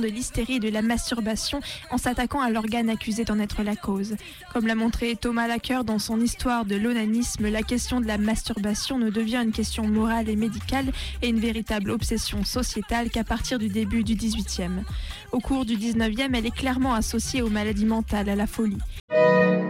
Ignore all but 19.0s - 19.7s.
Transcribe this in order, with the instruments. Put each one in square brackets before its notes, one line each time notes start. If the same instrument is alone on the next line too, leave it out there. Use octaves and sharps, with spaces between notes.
[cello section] D#3 F#3 A3 B4 D#5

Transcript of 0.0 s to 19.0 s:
de l'hystérie et de la masturbation en s'attaquant à l'organe accusé d'en être la cause. Comme l'a montré Thomas Lacker dans son histoire de l'onanisme, la question de la masturbation ne devient une question morale et médicale et une véritable obsession sociétale qu'à partir du début du 18e. Au cours du 19e, elle est clairement associée aux maladies mentales, à la folie.